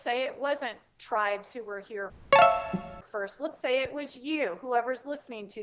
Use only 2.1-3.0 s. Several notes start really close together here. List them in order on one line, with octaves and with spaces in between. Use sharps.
C#5 A5 F5 E5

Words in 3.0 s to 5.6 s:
first. Let's say it was you, whoever's listening to